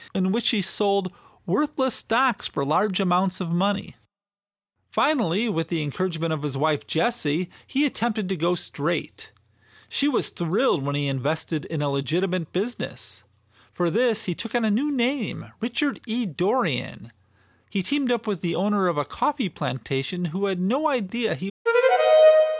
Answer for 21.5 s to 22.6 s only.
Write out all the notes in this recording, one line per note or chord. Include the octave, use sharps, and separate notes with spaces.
A#4
B4
C5
F#5
D#5